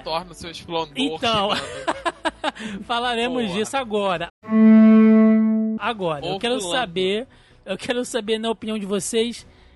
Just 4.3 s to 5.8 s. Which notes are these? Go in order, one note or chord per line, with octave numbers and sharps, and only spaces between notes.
A3